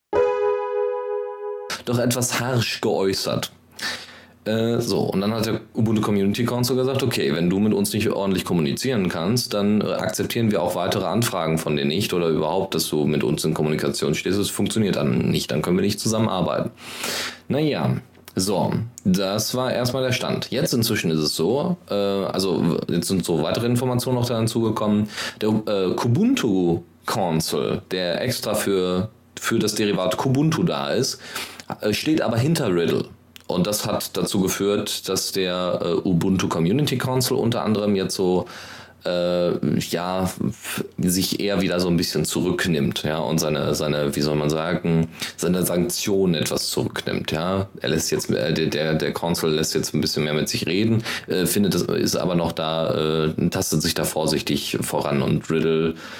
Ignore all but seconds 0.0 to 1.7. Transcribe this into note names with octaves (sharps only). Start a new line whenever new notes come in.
G#4 B4